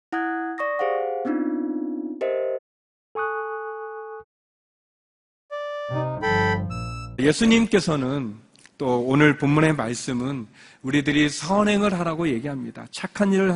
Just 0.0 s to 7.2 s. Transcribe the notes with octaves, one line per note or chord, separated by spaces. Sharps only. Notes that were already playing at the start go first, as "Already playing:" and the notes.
E4 F#5 D#6 F#6 G#6
D5 C#6 D#6 A#6
G4 G#4 C5 F5 F#5
B3 C4 D4 D#4 F4
G4 A#4 C5 D#5 E5
A4 G#5 C#6 D#6 F#6
D5
C3 D#4
G1 F3 A4 G5 B5
A#1 E6